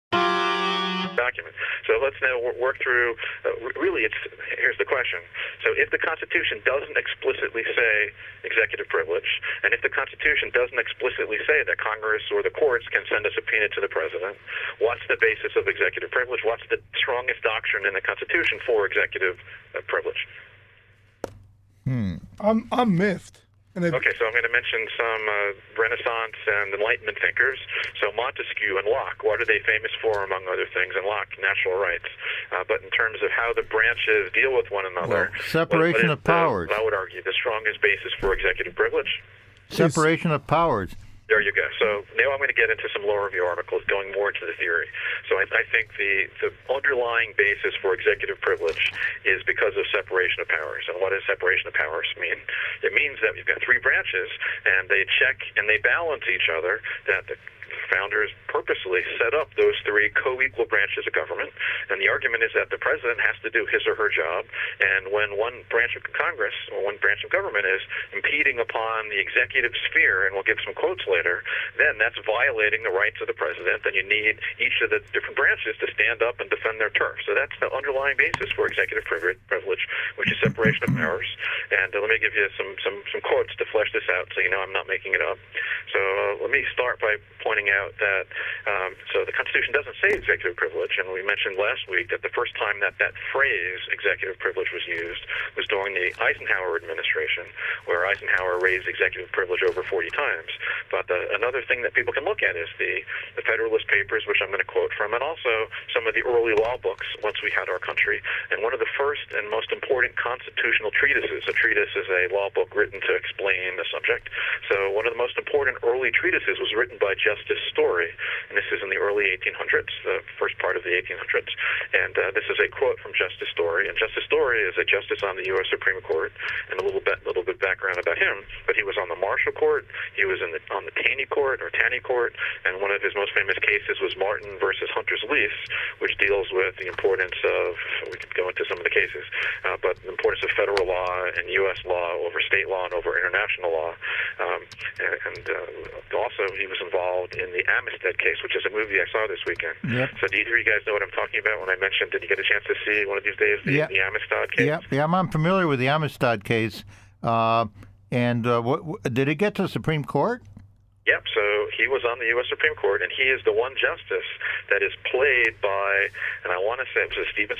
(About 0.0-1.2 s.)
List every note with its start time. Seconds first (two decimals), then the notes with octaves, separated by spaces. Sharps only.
0.13 F#3 F4 G4 D6